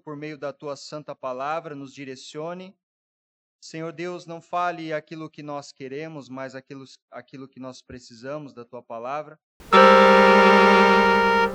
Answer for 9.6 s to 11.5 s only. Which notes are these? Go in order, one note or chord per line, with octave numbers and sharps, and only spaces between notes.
G3 G#3 A#4 C5 E6